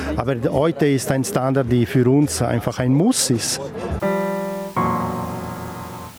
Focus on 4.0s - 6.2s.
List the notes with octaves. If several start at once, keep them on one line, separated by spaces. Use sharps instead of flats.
F3 G3
E1 F2 A#2 F#3 C6 C#6